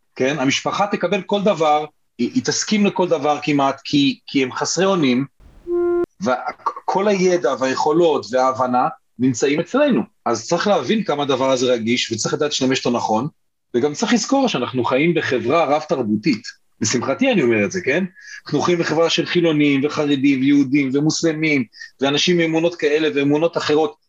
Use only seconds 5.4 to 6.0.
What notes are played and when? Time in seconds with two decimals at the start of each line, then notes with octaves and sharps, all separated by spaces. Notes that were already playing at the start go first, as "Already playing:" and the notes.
5.67 F4